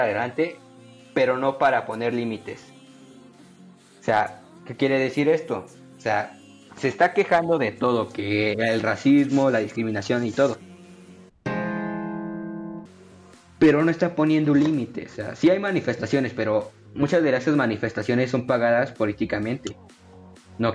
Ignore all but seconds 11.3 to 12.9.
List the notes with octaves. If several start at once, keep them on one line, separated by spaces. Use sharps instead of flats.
E3 F3 G#3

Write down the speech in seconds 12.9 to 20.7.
pero no está poniendo límites. O sí hay manifestaciones, pero muchas de esas manifestaciones son pagadas políticamente. No